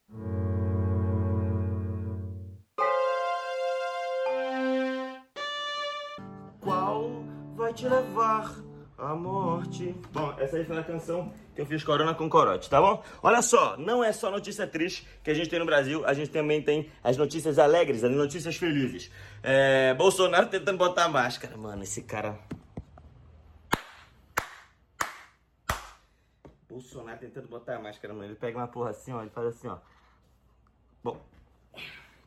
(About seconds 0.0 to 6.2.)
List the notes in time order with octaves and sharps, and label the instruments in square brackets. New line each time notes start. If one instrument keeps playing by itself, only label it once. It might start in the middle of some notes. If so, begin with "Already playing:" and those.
[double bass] F#2 A2
[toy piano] A4 C#5 G#5 [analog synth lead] C5 [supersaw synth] F5 [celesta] C6 B6
[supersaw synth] C4 [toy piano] A5
[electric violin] D5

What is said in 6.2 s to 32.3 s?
qual vai te levar à morte? Bom, essa aí foi a canção que eu fiz Corona com Corote, tá bom? Olha só, não é só notícia triste que a gente tem no Brasil, a gente também tem as notícias alegres, as notícias felizes. É, Bolsonaro tentando botar máscara. Mano, esse cara Bolsonaro tentando botar a máscara, mano. Ele pega uma porra assim, ó, ele faz assim, ó. Bom.